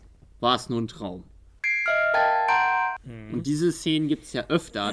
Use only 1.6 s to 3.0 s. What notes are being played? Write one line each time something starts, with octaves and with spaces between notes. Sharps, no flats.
G#6 C7 D7
D#5 E5 F6
A#4 F5 G5 A5 G#6 A6
F#5 A#5 C6 G6 D7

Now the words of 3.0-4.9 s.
Und diese Szenen gibt es ja öfter.